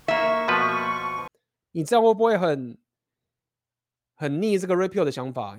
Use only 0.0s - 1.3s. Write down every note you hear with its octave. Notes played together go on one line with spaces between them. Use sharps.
A#3 E5 C#6
B2 F3 B4